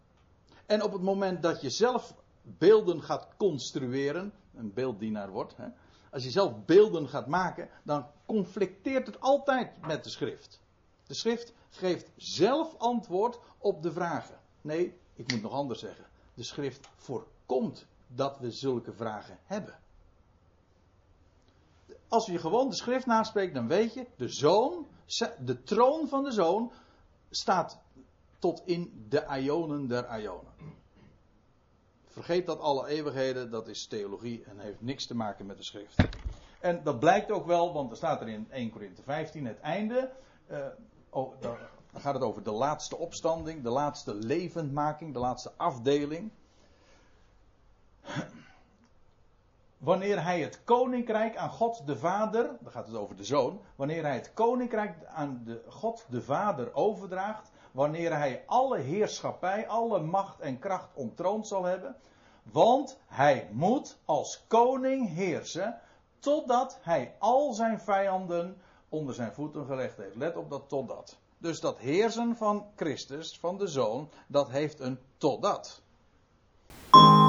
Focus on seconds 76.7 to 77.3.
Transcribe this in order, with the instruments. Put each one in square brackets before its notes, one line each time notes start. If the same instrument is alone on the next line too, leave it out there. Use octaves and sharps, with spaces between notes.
[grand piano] D#3 G#3 C4 [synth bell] C6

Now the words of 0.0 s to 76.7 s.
En op het moment dat je zelf beelden gaat construeren, een beelddienaar wordt, hè, als je zelf beelden gaat maken, dan conflicteert het altijd met de schrift. De schrift geeft zelf antwoord op de vragen. Nee, ik moet nog anders zeggen. De schrift voorkomt dat we zulke vragen hebben. Als je gewoon de schrift naspreekt, dan weet je, de zoon, de troon van de zoon, staat tot in de ionen der ionen. Vergeet dat alle eeuwigheden, dat is theologie en heeft niks te maken met de schrift. En dat blijkt ook wel, want er staat er in 1 Korinthe 15 het einde. Uh, oh, dan gaat het over de laatste opstanding, de laatste levendmaking, de laatste afdeling. Wanneer hij het koninkrijk aan God de Vader, dan gaat het over de zoon, wanneer hij het koninkrijk aan de God de Vader overdraagt, wanneer hij alle heerschappij, alle macht en kracht ontroond zal hebben. Want hij moet als koning heersen totdat hij al zijn vijanden onder zijn voeten gelegd heeft. Let op dat totdat. Dus dat heersen van Christus, van de Zoon, dat heeft een totdat.